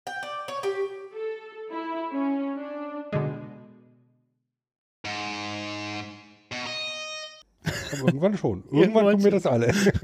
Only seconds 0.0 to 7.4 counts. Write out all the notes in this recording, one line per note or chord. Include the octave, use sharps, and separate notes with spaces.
G5
D5
C#5
G4
A4
E4
C#4
D4
B2 D3 G#3
G#2
B2
D#5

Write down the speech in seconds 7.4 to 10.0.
aber irgendwann schon. Irgendwann Irgendwann tun wir das alle.